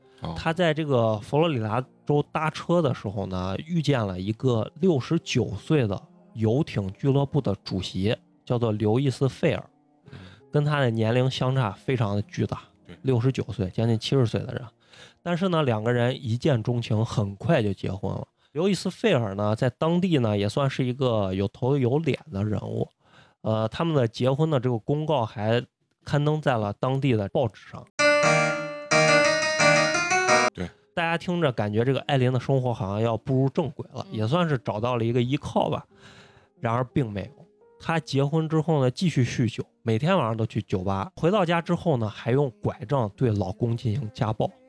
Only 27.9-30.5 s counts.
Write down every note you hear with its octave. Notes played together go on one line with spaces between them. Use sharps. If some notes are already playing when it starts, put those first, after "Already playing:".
D4
D#3 A#3
D#3 A#3 D#4
D4
D#4
D#4
D#3 A#3 D4
D#4
F4
F#4
B2 A#3 D#4